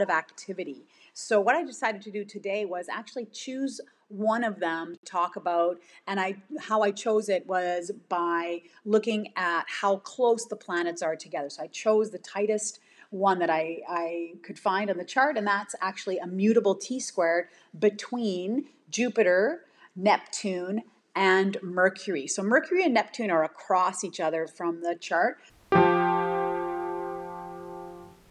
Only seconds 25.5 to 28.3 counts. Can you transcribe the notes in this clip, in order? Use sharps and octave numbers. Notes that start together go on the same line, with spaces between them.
F3 G4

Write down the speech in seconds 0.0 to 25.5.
of activity. So what I decided to do today was actually choose one of them to talk about and I how I chose it was by looking at how close the planets are together. So I chose the tightest one that I, I could find on the chart, and that's actually a mutable T square between Jupiter, Neptune, and Mercury. So Mercury and Neptune are across each other from the chart.